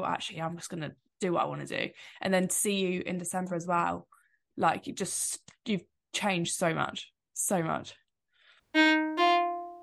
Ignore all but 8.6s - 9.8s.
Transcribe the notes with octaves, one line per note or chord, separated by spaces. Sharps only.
D#4
F4